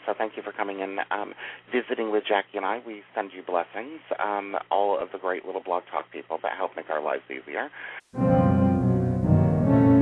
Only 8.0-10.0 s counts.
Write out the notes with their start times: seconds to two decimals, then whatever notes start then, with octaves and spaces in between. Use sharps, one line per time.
8.16 C#2 F#2 B2 F3 G3 C4
8.75 F#1 B1 B2 F3 F#3
9.22 A#1 G2 C3 D#3 F#3 A#3
9.65 A#1 F2 A2 C3 A3 C#4